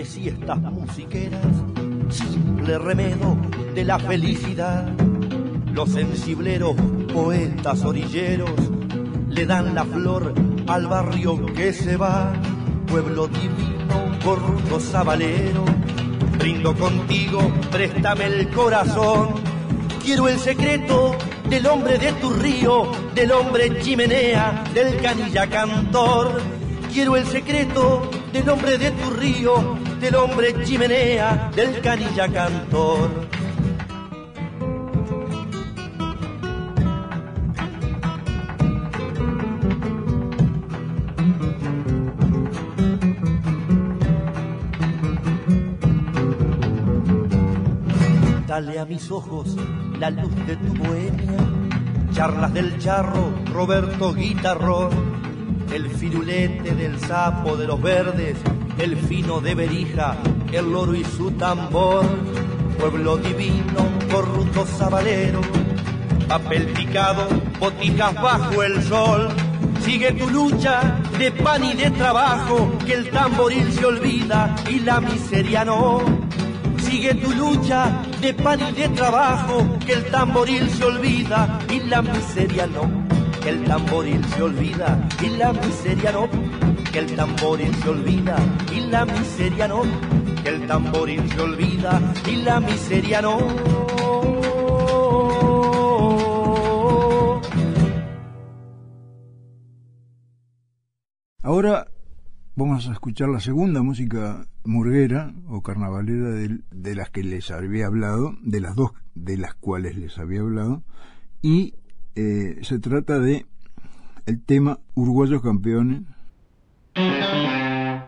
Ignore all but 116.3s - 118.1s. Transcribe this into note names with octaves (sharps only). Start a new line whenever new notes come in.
F#3
C#3
G3
D3
C3